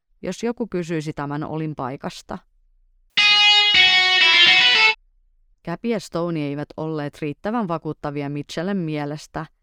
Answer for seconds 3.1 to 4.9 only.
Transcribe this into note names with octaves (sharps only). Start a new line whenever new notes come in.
G#4
F#4
E4
F4
F#4
B4
A4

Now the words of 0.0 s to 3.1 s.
jos joku kysyisi tämän olin paikasta.